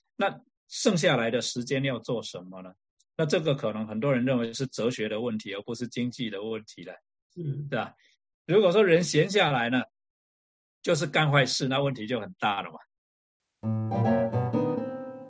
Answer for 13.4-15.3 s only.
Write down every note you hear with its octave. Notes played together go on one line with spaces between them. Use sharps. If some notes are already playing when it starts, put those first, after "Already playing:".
A2
A#2 G3 A#3 F5 G5
F#2 C3 A#3 C#5 E5 G5
G2 B2
D#3 B3 D4
C4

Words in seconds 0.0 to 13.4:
那剩下来的时间要做什么呢？那这个可能很多人认为是哲学的问题，而不是经济的问题了，嗯，对吧？如果说人闲下来呢？就是干坏事，那问题就很大了嘛。